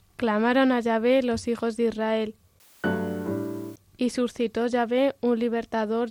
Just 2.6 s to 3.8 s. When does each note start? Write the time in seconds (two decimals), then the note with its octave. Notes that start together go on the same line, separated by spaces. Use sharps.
2.84 G2 F#3 A3 D4 F#6
3.26 A2 G3 D4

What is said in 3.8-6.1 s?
y suscitó Yahvé un libertador